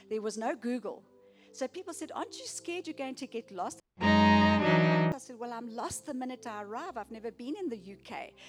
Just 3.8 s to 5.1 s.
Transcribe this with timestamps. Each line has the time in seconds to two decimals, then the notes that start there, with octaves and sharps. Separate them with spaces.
4.00 F#2 G#3 D#4 A#5
4.62 E3 F#3 D4 D#4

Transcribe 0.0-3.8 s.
There was no Google. So people said, Aren't you scared you're going to get lost?